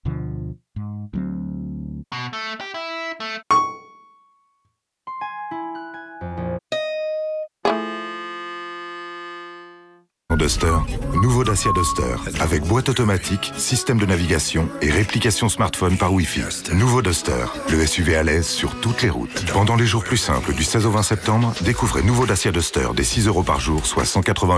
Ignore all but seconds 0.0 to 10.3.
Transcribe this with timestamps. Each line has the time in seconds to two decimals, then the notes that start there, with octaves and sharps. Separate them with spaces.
0.05 D2 B2 D3 F3
0.76 G#2
1.14 D2 F#3 C4
2.12 B2
2.33 A3
2.61 G4
2.74 E4
3.20 A3
3.51 C#6
5.07 C6
5.21 G#5
5.51 E4
5.75 F#6
5.94 G#5
6.21 F2
6.37 A#1
6.72 D#5
7.65 F3 A3 E4 G#4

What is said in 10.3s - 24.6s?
en Duster? Nouveau Dacia Duster, avec boîte automatique, système de navigation et réplication smartphone par Wi-Fi. Nouveau Duster, le SUV à l'aise sur toutes les routes. Pendant les jours plus simples du 16 au 20 septembre, découvrez nouveau Dacia Duster des 6 euros par jour, soit 180